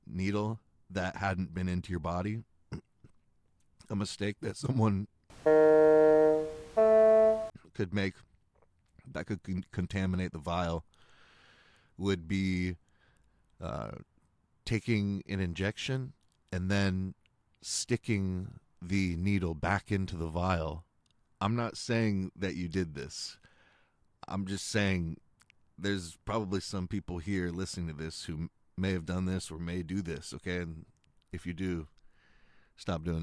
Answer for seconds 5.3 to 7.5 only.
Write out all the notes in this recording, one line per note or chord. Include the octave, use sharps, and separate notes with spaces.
D#3
A3